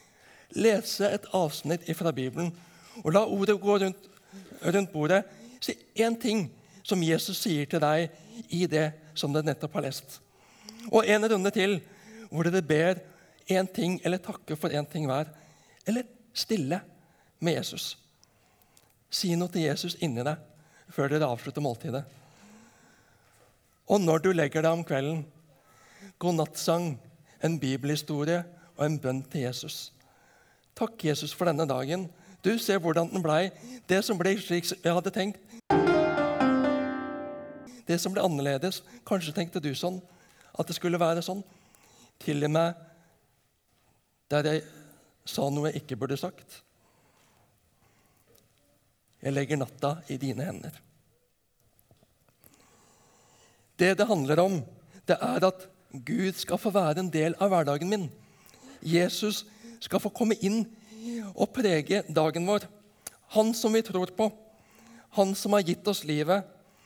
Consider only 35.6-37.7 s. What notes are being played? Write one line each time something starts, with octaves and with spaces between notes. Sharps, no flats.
D#2 D3 F3 G4
F4
D#4
D4
C4
D4